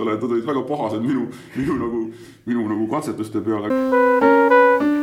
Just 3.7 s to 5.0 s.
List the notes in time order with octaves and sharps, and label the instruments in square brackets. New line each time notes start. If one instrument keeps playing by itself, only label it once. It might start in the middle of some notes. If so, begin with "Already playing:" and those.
Already playing: [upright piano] C4
[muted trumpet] B4
[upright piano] C#4 [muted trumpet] A#4
[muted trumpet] B4
[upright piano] D4